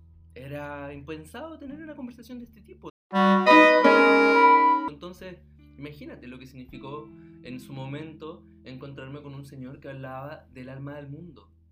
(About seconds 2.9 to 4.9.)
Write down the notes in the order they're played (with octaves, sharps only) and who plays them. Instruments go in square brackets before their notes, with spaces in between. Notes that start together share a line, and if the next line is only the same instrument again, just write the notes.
[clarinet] G3 [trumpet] F#4
[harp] D#4 B5 [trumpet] B4 [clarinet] D#5
[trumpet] G#3 [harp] C#4 [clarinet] A#4
[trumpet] B5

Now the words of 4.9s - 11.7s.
Entonces, imagínate lo que significó en su momento encontrarme con un señor que hablaba del alma del mundo,